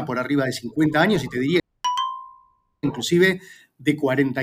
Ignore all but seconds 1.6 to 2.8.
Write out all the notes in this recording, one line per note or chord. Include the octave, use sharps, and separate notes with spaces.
B5
C6